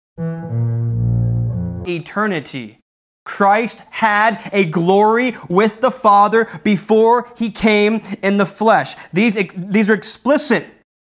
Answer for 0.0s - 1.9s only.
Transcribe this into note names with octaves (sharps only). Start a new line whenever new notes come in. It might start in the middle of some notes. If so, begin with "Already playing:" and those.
E3
A#2
A#1
F2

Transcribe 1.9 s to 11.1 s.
eternity. Christ had a glory with the Father before he came in the flesh. These, these are explicit